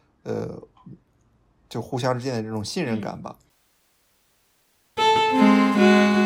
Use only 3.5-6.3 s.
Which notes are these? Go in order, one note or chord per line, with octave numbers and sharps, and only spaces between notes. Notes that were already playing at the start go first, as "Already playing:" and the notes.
A4
G#3 C4
G#3 F#4